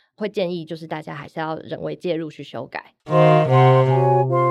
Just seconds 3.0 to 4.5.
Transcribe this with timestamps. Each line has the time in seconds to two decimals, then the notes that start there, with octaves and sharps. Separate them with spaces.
3.09 D#3 F#4 C5 F5 C6
3.48 C3 C5 F#5 C6
3.89 F#4 C#5 G#5
4.29 F4 C5 F5 C6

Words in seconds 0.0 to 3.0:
会建议就是大家还是要人为介入去修改。